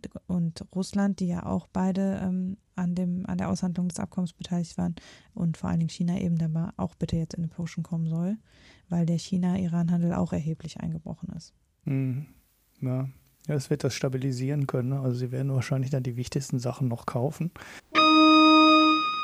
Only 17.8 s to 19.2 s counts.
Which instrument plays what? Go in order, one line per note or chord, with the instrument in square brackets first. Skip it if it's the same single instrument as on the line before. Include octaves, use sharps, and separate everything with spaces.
[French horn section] D#4 [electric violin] D#6